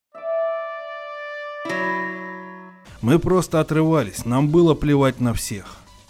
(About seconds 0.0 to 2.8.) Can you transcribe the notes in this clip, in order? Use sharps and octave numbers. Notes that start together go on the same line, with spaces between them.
D5 E5 D6
F#3 E4